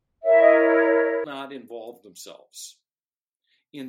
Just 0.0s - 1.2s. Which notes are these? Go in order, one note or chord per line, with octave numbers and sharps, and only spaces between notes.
E4 A#4 C#5 E5
D#5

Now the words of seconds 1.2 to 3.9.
not involve themselves in